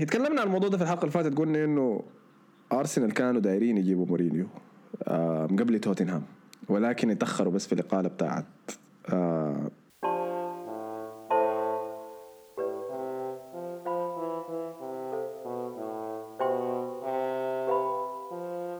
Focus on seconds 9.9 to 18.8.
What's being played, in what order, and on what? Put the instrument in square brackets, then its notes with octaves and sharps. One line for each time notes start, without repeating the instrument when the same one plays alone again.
[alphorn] F3 [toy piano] D4 G4 D5 A5 C6
[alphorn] A2
[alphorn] A2 [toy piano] A4 C5 E5 A5 C6
[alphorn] A2 [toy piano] G4 B4 D5
[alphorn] C3
F3
[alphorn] F3 [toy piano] C5 F5 B5
[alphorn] E3
E3
C3
[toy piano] A4 C5 F5
[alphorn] B2
A2
[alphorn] B2 [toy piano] G4 C5 E5 G5 C6
[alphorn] C3
[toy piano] G4 B4 F5 B5
[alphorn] F3